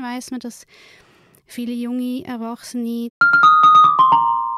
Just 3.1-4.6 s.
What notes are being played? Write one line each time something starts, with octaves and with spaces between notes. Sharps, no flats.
F6
F6
D#6
D#6
D#6
D6
C6
A#5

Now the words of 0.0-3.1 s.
weiß man, dass viele junge Erwachsene